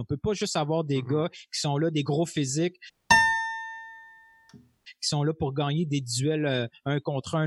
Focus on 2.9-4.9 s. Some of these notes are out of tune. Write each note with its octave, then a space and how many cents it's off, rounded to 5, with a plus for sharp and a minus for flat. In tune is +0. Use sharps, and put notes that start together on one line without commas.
A5 +40